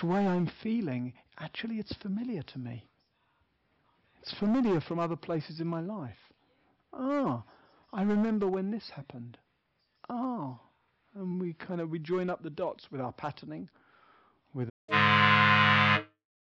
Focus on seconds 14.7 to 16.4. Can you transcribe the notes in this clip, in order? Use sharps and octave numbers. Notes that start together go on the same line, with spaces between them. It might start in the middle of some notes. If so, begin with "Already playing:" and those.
G#2 D3 G#3